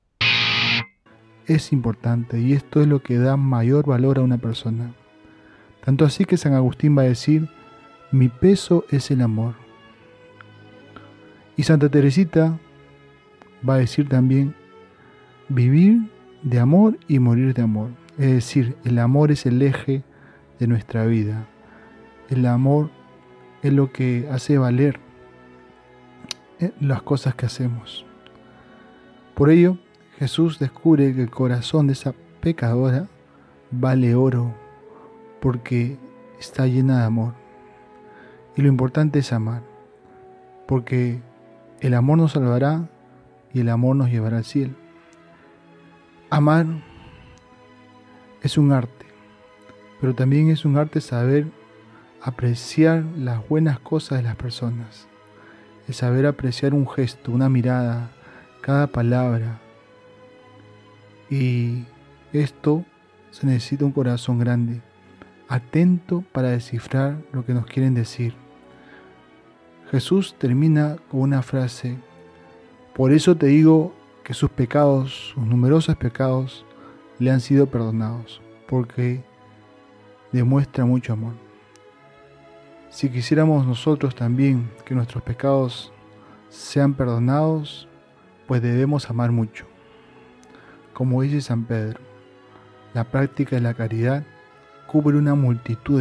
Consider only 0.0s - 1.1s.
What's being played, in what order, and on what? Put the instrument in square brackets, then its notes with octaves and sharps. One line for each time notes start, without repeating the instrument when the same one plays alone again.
[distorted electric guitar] A#2 G#4